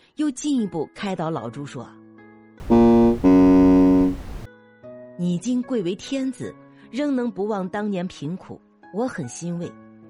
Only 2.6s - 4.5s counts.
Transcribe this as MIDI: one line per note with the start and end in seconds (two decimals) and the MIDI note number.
2.70 3.10 46
3.24 4.07 42